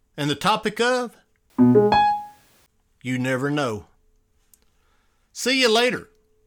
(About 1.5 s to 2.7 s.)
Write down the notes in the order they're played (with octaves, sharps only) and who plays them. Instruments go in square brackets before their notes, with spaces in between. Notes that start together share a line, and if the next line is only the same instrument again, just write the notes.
[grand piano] B2
G#3
G#5